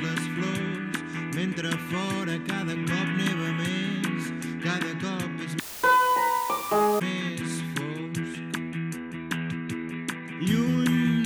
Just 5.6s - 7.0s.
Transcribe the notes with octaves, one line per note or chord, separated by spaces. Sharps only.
B4
A#5
D6
G#3